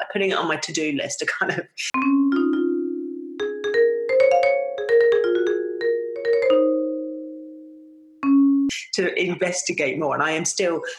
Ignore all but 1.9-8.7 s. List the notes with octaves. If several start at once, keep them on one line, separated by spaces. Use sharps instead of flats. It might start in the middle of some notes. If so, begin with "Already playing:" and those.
C4
C#4
F4
D#4
F4
G#4
G#4
A#4
C5
C#5
F5
C#5
G#4
A#4
A#4
G#4
F4
F#4
G#4
A#4
C#5
A#4
C#5
C5
D#4
C#4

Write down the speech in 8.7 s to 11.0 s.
to investigate more. And I am still